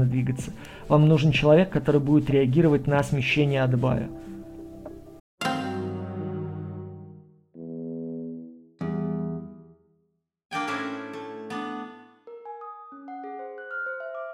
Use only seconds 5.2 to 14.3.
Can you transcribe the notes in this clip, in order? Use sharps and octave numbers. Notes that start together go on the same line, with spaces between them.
G2 D#3 F#3 C4 F5
E2
E2 G3
A#3 D4 G5 G#5
A2 C#4 D4 E4 A#4 C5
A3
B3 D4
A#4
G#5
D#6
C#4
F#5
G#4
C5
F#6
F6
C5
E5
D6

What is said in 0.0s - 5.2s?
двигаться. Вам нужен человек, который будет реагировать на смещение Адбая.